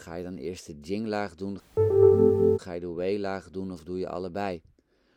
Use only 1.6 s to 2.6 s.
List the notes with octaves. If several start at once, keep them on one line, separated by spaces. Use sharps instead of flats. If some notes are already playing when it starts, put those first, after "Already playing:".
G2 A4
G4
A4
F3 A3 C4